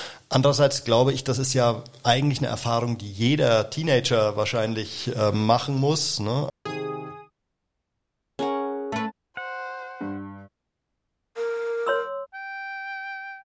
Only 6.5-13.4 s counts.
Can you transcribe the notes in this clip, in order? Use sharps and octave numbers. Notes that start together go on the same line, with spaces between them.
C3 D#3 G#4 D#6
C#4 G#4 A#4 F#5
A3 B4 A5
C5 F#5
G2
A#4
C#5 C6 E6
G5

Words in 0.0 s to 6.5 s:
Andererseits glaube ich, das ist ja eigentlich eine Erfahrung, die jeder Teenager wahrscheinlich äh, machen muss. Ne?